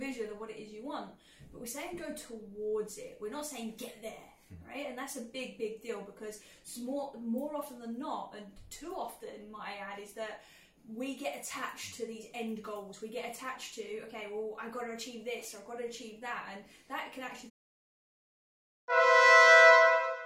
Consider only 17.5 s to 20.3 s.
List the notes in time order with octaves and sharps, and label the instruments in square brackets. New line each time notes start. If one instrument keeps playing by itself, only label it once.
[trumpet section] B4 C5 E5